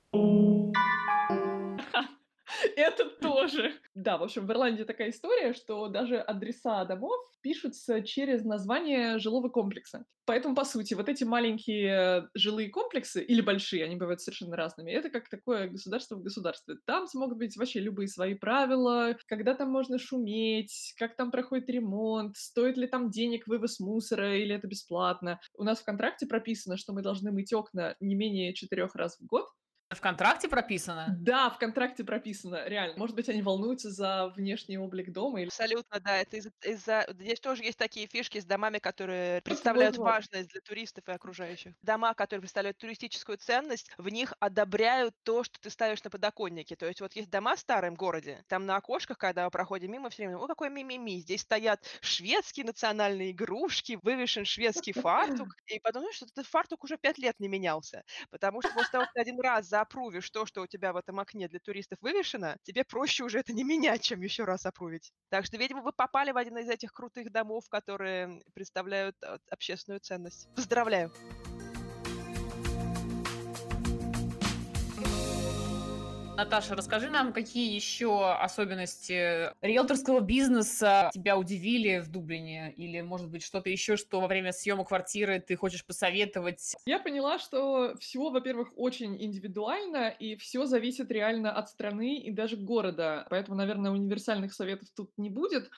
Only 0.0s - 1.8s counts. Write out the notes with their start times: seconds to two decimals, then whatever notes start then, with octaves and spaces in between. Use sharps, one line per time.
0.13 F3 G#3 A3
0.74 B5 C6 D6 F#6 A6 B6
1.08 G#5 D6
1.30 G3 F4